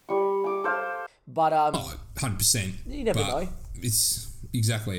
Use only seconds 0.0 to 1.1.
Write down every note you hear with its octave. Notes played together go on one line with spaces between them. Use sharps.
G3 C#6
G#5 D6
A4 C5 F5